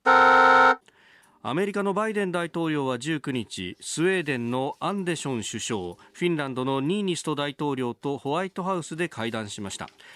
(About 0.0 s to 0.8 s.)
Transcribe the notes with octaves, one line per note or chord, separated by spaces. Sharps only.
C4 A4 A#4 F#5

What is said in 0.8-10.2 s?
アメリカのバイデン大統領は19日スウェーデンのアンデション首相フィンランドのニーニスト大統領とホワイトハウスで会談しました。